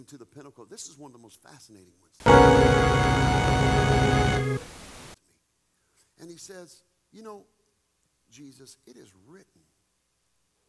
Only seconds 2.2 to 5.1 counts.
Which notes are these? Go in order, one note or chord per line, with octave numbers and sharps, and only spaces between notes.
G#1 C#2 C3 A#3 B3 C#4 G#4 F#5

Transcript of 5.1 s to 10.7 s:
to me. And he says, You know, Jesus, it is written